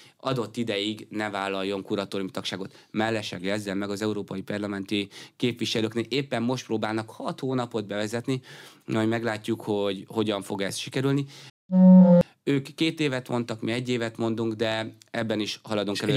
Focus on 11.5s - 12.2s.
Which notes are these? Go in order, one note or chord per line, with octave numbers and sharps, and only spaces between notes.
F#3
F3